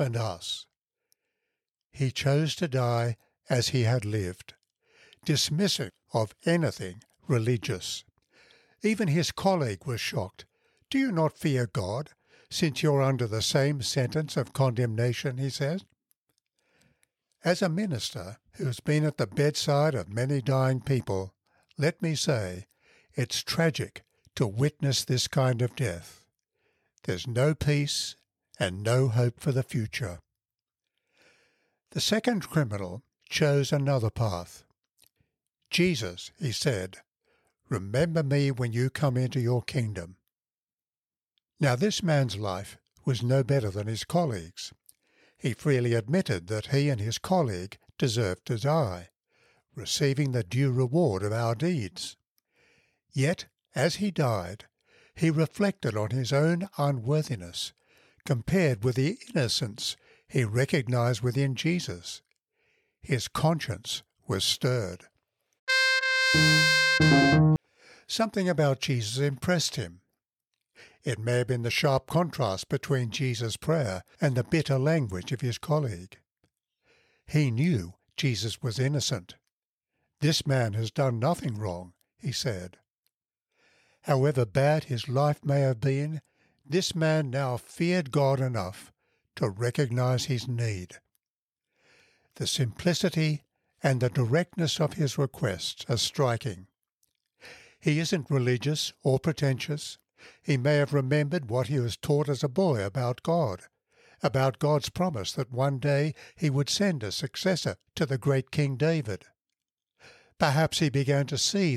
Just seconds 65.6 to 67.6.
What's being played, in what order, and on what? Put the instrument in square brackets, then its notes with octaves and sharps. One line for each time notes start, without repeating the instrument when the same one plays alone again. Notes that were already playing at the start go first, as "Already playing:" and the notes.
[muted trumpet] C5
C5
[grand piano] D#3
[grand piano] D#3 [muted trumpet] C5
[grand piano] C#3
C#3
D#3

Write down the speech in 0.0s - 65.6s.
and us. He chose to die as he had lived, dismissing of anything religious. Even his colleague was shocked. Do you not fear God, since you're under the same sentence of condemnation? he said. As a minister who has been at the bedside of many dying people, let me say it's tragic to witness this kind of death. There's no peace and no hope for the future. The second criminal chose another path. Jesus, he said, remember me when you come into your kingdom. Now this man's life was no better than his colleagues. He freely admitted that he and his colleague deserved to die, receiving the due reward of our deeds. Yet, as he died, he reflected on his own unworthiness compared with the innocence he recognized within Jesus. His conscience was stirred.